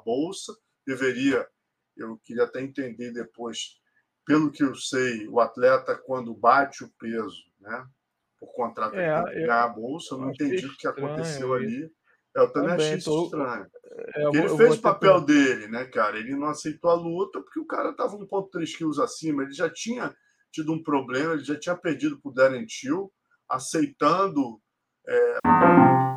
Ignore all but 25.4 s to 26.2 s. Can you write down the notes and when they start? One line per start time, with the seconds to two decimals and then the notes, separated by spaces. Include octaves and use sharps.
25.44 E2
25.61 F3
25.77 C3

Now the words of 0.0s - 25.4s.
bolsa. Deveria, eu queria até entender depois, pelo que eu sei, o atleta, quando bate o peso, né, por contrato é, ele ganhar a bolsa. Eu não entendi o que aconteceu ali. Eu também, também achei isso tô... estranho. É, ele fez o papel dele, né, cara? Ele não aceitou a luta porque o cara estava 1,3 quilos acima. Ele já tinha tido um problema, ele já tinha perdido para o Darren Till, aceitando é,